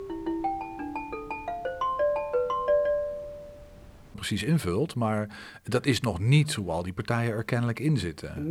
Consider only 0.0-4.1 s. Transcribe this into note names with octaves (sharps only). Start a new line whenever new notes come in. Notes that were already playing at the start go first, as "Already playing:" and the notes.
Already playing: G4
E4
E4
G5
A5
D4
A5
A4
A5
F5
C5
C6
D5
A5
B4
C6
D5
D5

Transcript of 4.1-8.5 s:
precies invult, maar dat is nog niet hoe al die partijen er kennelijk in zitten.